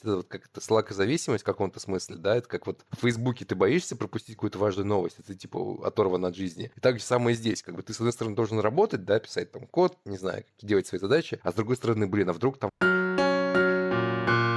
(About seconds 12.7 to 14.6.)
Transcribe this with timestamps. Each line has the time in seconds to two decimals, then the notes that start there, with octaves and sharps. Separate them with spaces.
12.81 F#3 F6
13.18 C#4
13.55 F#3 F6
13.91 A#2
14.27 A#2 F#6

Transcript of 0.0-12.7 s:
это вот как то слакозависимость в каком-то смысле, да, это как вот в Фейсбуке ты боишься пропустить какую-то важную новость, это типа оторван от жизни. И так же самое здесь, как бы ты, с одной стороны, должен работать, да, писать там код, не знаю, делать свои задачи, а с другой стороны, блин, а вдруг там